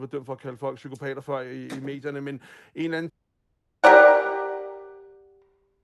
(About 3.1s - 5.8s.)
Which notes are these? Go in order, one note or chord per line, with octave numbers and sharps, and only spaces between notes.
G4 A#4 D5 F#5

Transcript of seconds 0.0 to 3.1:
er bedømt for at kalde folk psykopater for i, i medierne, men en eller anden